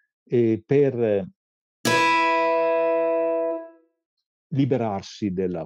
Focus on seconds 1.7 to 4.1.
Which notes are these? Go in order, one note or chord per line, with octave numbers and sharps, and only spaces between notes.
E4 B4